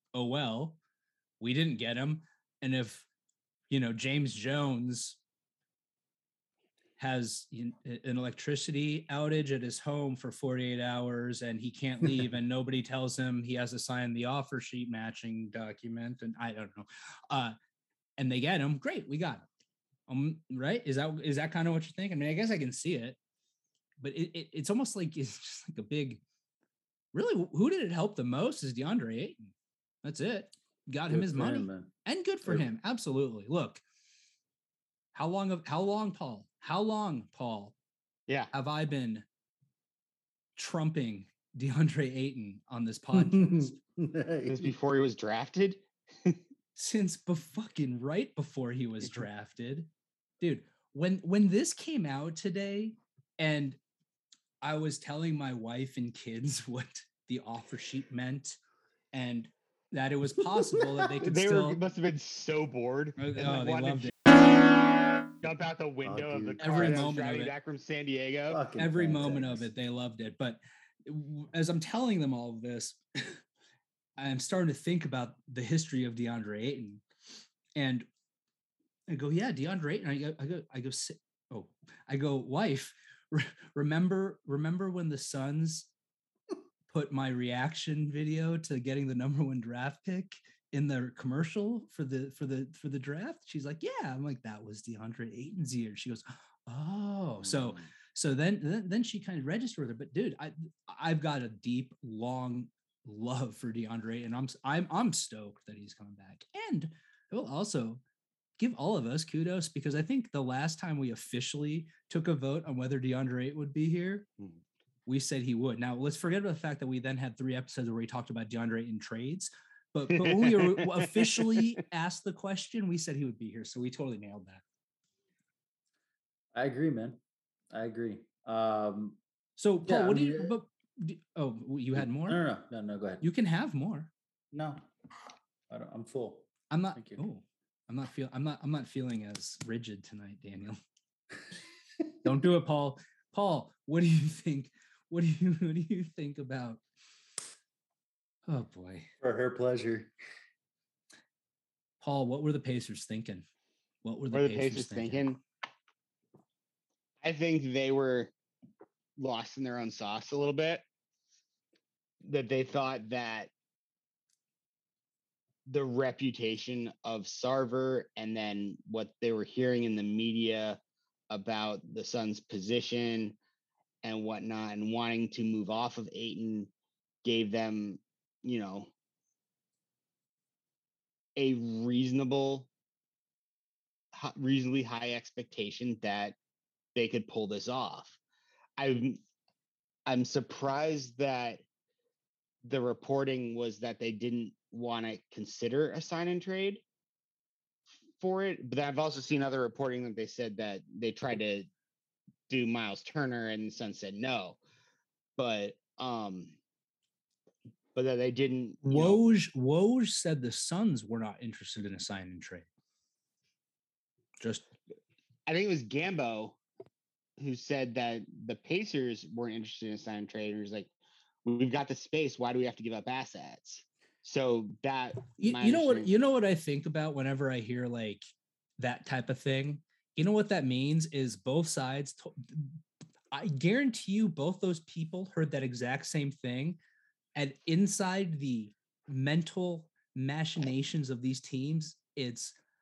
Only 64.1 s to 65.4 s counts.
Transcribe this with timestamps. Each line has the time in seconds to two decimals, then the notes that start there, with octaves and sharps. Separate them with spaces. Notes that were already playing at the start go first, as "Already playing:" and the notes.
64.26 E3 B3 C#4 D4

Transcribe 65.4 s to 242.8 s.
jump out the window of the car Every that was moment of driving it. back from San Diego. Fucking every moment of it they loved it but as i'm telling them all of this i'm starting to think about the history of deandre ayton and i go yeah deandre ayton i go i go i go oh i go wife re- remember remember when the suns put my reaction video to getting the number one draft pick in the commercial for the for the for the draft she's like yeah i'm like that was deandre ayton's year she goes oh so Mm. so then, then then she kind of registered with her. But dude, I I've got a deep, long love for DeAndre, and I'm I'm I'm stoked that he's coming back. And will also give all of us kudos because I think the last time we officially took a vote on whether DeAndre would be here, Mhm. we said he would. Now let's forget about the fact that we then had three episodes where we talked about DeAndre in trades. But, but when we were officially asked the question, we said he would be here. So we totally nailed that. I agree, man. I agree. Um, So Paul, Yeah, I what do you? it- But, do- oh, you had more. no, no, no, no, no. Go ahead. You can have more. no, I don't, I'm full. I'm not. Thank you. Oh, I'm not feel. I'm not. I'm not feeling as rigid tonight, Daniel. Don't do it, Paul. Paul, what do you think? What do you What do you think about? Oh boy, For her pleasure. Paul, what were the Pacers thinking? What were the, What are the Pacers, Pacers thinking? thinking? I think they were lost in their own sauce a little bit. That they thought that the reputation of Sarver and then what they were hearing in the media about the Suns' position and whatnot, and wanting to move off of Ayton gave them, you know, a reasonable reasonably high expectation that they could pull this off. I'm I'm surprised that the reporting was that they didn't want to consider a sign and trade for it, but I've also seen other reporting that they said that they tried to do Miles Turner and the Sun said no. But um but that they didn't you know, Woj Woj said the Suns were not interested in a sign and trade. Just I think it was Gambo who said that the Pacers weren't interested in a sign and trade. And he was like, "We've got the space. Why do we have to give up assets?" So that you, you know what you know what I think about whenever I hear like that type of thing. You know what that means is both sides. To- I guarantee you, both those people heard that exact same thing, and inside the mental machinations of these teams, it's